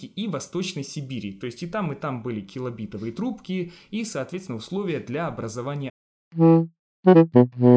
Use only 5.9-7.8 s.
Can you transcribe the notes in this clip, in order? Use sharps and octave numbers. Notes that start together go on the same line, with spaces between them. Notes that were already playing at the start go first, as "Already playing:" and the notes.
E3
F#3
E3
B2
B2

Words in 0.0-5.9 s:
и Восточной Сибири. То есть и там, и там были килобитовые трубки и, соответственно, условия для образования